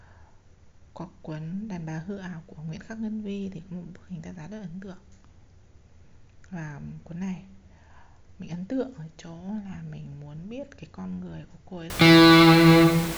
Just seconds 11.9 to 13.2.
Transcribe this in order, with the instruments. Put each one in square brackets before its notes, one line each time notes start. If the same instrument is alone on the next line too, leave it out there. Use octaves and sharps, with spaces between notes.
[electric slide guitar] E3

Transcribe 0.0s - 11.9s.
có cuốn đàn bà hư ảo của Nguyễn Khắc Ngân Vi thì có một bức hình tác giả rất ấn tượng. Và cuốn này mình ấn tượng ở chỗ là mình muốn biết cái con người của cô ấy